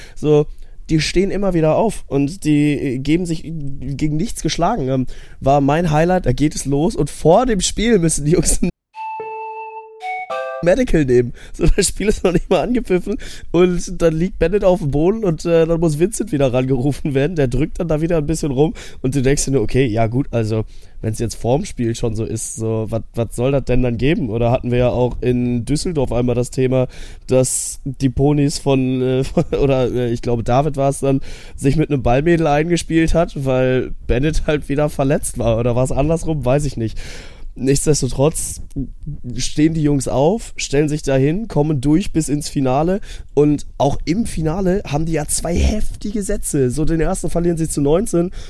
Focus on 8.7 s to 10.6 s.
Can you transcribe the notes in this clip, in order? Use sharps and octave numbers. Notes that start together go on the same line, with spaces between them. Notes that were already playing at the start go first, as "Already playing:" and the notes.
A5
A4
F#5
C5 E5 G5 D6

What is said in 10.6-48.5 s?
Medical nehmen. So, das Spiel ist noch nicht mal angepfiffen und dann liegt Bennett auf dem Boden und äh, dann muss Vincent wieder rangerufen werden. Der drückt dann da wieder ein bisschen rum und du denkst dir nur, okay, ja gut, also wenn es jetzt vorm Spiel schon so ist, so, was soll das denn dann geben? Oder hatten wir ja auch in Düsseldorf einmal das Thema, dass die Ponys von, äh, von oder äh, ich glaube David war es dann, sich mit einem Ballmädel eingespielt hat, weil Bennett halt wieder verletzt war. Oder war es andersrum? Weiß ich nicht. Nichtsdestotrotz stehen die Jungs auf, stellen sich dahin, kommen durch bis ins Finale und auch im Finale haben die ja zwei heftige Sätze. So den ersten verlieren sie zu 19